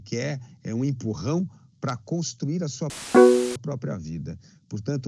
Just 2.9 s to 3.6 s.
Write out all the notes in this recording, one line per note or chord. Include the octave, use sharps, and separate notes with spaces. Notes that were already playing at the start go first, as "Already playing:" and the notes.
B3 F#4 B4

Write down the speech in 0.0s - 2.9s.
quer é um empurrão para construir a sua